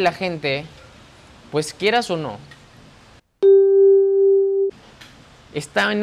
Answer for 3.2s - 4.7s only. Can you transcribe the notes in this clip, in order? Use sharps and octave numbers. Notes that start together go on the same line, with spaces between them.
G4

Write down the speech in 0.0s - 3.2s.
la gente, pues quieras o no,